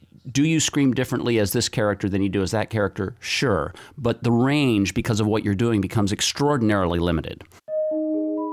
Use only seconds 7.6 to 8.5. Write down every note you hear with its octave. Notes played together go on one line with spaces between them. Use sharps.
D#5
D#4
G#4
B5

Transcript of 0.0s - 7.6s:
Do you scream differently as this character than you do as that character? Sure. But the range, because of what you're doing, becomes extraordinarily limited.